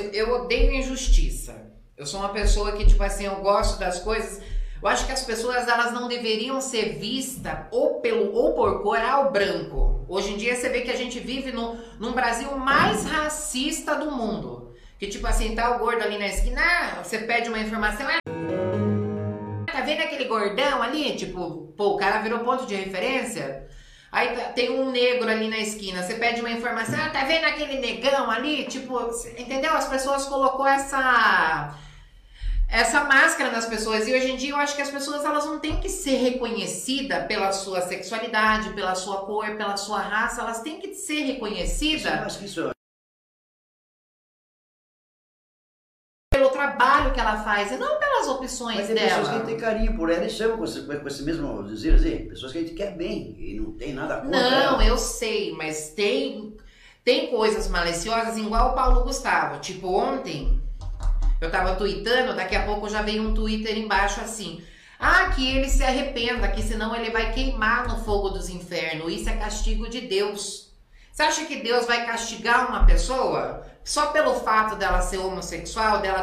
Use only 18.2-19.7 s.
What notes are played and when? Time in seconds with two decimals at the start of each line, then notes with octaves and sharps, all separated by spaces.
18.26 D#3 E3
18.42 D#3
18.49 F#3
18.57 G#2
18.72 G#2 G#3
18.87 D#3
19.02 D#3
19.17 G#2
19.31 G#2
19.46 D#3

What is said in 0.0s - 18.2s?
Eu, eu odeio injustiça. Eu sou uma pessoa que, tipo assim, eu gosto das coisas. Eu acho que as pessoas elas não deveriam ser vistas ou pelo ou por cor ao branco. Hoje em dia você vê que a gente vive no, num Brasil mais racista do mundo. Que tipo assim, tá o gordo ali na esquina, ah, você pede uma informação, ah,